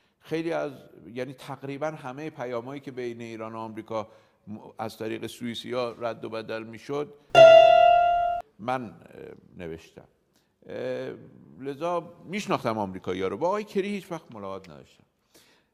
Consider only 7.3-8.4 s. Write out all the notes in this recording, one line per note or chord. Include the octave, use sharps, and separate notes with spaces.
E5 F5